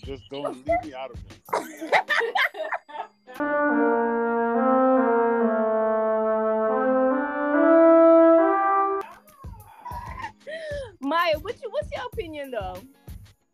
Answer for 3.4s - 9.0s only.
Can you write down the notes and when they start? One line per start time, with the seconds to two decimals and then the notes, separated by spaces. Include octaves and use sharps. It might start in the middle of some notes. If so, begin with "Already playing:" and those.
Already playing: D4
3.70 A#3
4.55 C4
4.97 A#3
5.40 A3
6.69 C4
7.11 D4
7.54 E4
8.39 G4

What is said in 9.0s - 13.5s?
Maya, what's your, what's your opinion though?